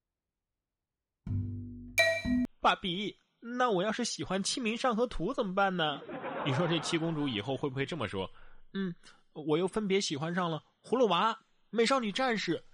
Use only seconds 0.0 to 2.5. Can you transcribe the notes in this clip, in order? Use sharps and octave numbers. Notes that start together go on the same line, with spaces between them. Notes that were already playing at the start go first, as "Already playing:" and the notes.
G1
E5 D7
B3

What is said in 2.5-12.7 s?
爸比，那我要是喜欢《清明上河图》怎么办呢？你说这七公主以后会不会这么说？嗯，我又分别喜欢上了《葫芦娃》《美少女战士》